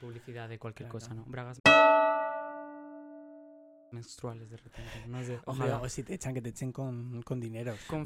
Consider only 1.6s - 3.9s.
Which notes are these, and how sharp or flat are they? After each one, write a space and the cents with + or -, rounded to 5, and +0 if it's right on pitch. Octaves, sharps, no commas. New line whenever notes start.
D4 +0 E5 -35